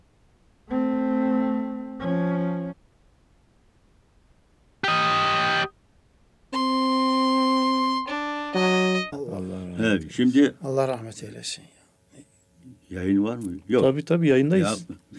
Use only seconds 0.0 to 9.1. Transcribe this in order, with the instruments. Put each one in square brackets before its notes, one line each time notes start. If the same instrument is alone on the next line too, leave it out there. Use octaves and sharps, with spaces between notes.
[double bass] A3 C4
F3 C#4
[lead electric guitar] G4 D#5
[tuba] C4 [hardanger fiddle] C6
[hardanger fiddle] D4
[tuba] F#3 [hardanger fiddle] D#5